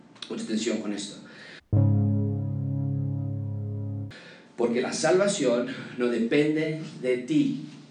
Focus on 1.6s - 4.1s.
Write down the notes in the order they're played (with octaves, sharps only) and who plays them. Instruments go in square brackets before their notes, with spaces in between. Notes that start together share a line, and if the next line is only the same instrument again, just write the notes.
[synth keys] G#2 C#3